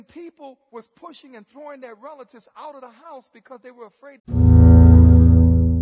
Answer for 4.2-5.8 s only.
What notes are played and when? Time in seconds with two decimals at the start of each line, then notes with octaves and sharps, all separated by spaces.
4.32 A1 E2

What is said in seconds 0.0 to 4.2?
people was pushing and throwing their relatives out of the house because they were afraid